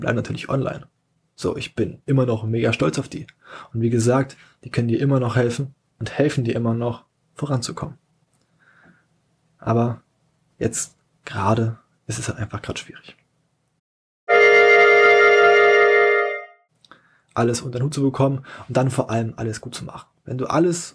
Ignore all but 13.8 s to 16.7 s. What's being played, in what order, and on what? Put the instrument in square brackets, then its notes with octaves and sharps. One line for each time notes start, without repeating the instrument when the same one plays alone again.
[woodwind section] G#4 A#4 D5 D#5 F5